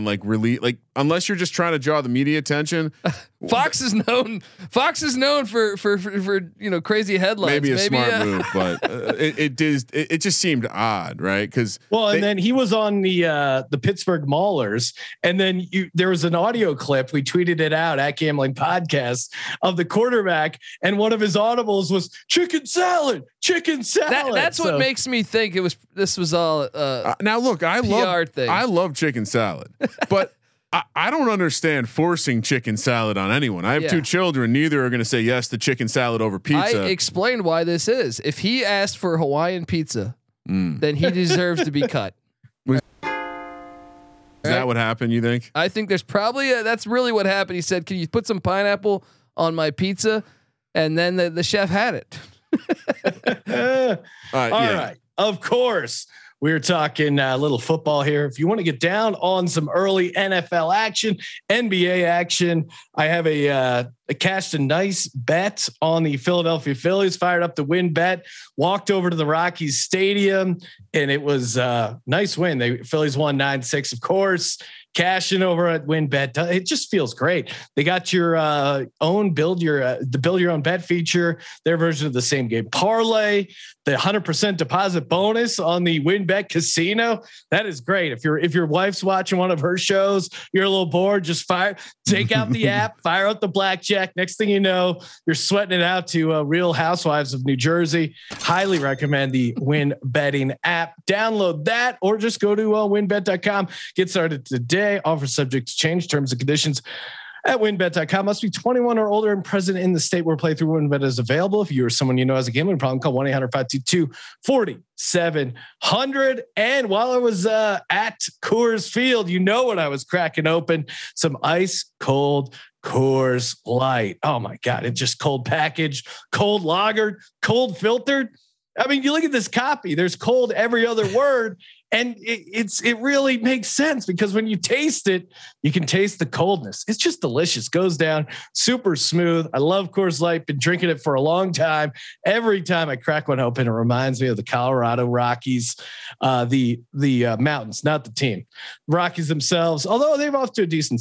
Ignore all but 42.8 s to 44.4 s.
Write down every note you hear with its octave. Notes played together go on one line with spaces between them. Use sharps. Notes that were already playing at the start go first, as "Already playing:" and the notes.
D4 F4 G#4 C5